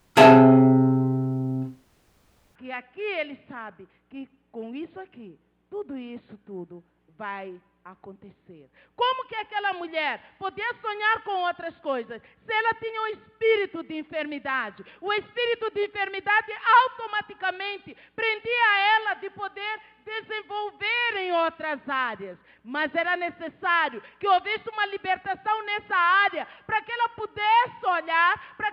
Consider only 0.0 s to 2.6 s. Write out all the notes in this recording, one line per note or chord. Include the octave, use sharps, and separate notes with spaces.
C3 G#4 E5 A5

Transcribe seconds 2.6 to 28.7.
Que aqui Ele sabe que com isso aqui, tudo isso, tudo vai acontecer. Como que aquela mulher podia sonhar com outras coisas se ela tinha um espírito de enfermidade? O espírito de enfermidade automaticamente prendia ela de poder desenvolver em outras áreas. Mas era necessário que houvesse uma libertação nessa área para que ela pudesse olhar, para